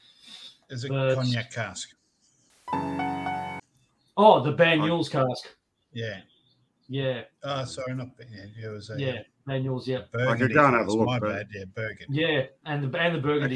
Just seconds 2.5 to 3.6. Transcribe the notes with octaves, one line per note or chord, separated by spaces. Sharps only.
B5
F#2 C#3 E3 A5
F#5
F#5